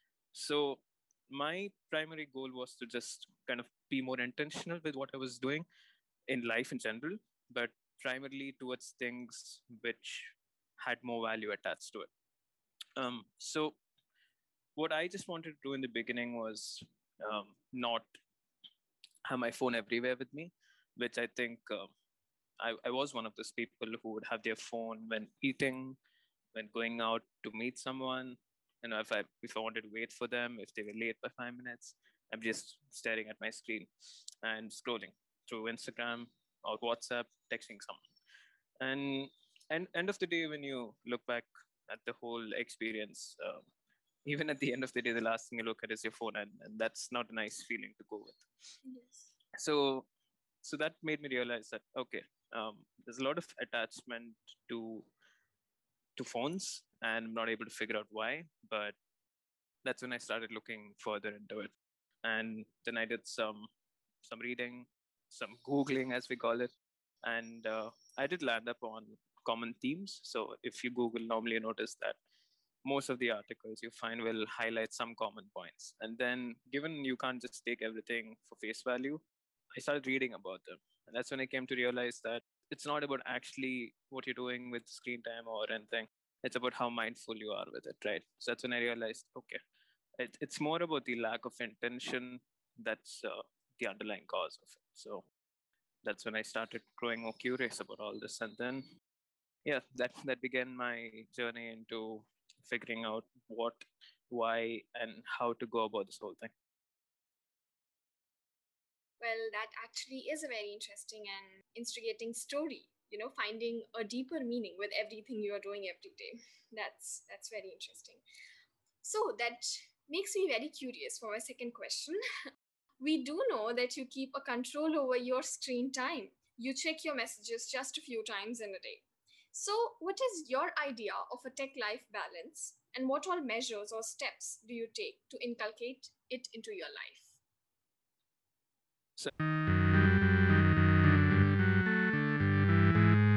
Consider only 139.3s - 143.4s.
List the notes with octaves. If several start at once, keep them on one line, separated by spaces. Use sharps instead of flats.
D#3
F#2
G3
F#2
D#3
F#2
D3
G2
F#3
A3
D3
G2
E3
G#2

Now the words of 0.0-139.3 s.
So my primary goal was to just kind of be more intentional with what I was doing in life in general, but primarily towards things which had more value attached to it. Um, so what I just wanted to do in the beginning was um, not have my phone everywhere with me, which I think uh, I, I was one of those people who would have their phone when eating, when going out to meet someone. You know, if I if I wanted to wait for them, if they were late by five minutes, I'm just staring at my screen and scrolling through Instagram or WhatsApp, texting someone. And and end of the day, when you look back at the whole experience, um, even at the end of the day, the last thing you look at is your phone, and, and that's not a nice feeling to go with. Yes. So, so that made me realize that okay, um, there's a lot of attachment to to phones, and I'm not able to figure out why. But that's when I started looking further into it, and then I did some some reading, some googling, as we call it, and uh, I did land up on common themes. So if you Google, normally you notice that most of the articles you find will highlight some common points. And then, given you can't just take everything for face value, I started reading about them. And that's when I came to realize that it's not about actually what you're doing with screen time or anything. It's about how mindful you are with it, right? So that's when I realized, okay, it, it's more about the lack of intention that's uh, the underlying cause of it. So that's when I started growing more curious about all this. And then, yeah, that, that began my journey into figuring out what, why, and how to go about this whole thing. Well, that actually is a very interesting and instigating story. You know, finding a deeper meaning with everything you are doing every day. That's that's very interesting. So that makes me very curious for my second question. we do know that you keep a control over your screen time. You check your messages just a few times in a day. So, what is your idea of a tech life balance, and what all measures or steps do you take to inculcate it into your life? So,